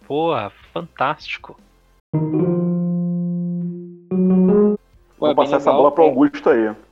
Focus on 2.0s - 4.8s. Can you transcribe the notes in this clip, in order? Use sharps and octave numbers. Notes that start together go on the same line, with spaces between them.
D#3 D#4
F#4
F3 F4
F#3 F#4
F#3 F#4
G#3 G#4